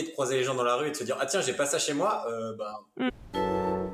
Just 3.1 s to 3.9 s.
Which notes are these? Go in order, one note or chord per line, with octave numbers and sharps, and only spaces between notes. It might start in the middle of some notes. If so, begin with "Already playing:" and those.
F#2 E4 A4 B4 A5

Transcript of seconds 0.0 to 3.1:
de croiser les gens dans la rue et de se dire ah tiens j'ai pas ça chez moi, euh, bah, mm.